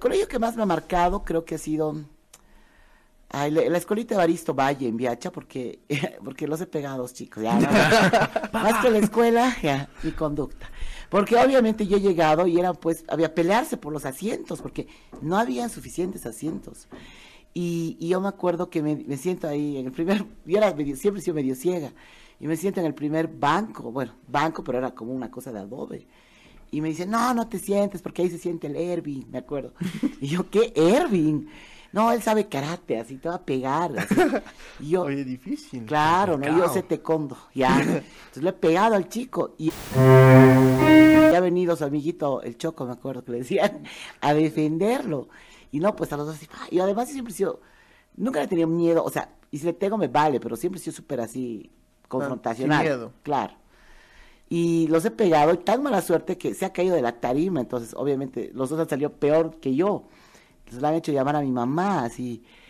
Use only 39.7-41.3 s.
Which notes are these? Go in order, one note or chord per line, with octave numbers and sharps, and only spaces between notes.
C3
D#4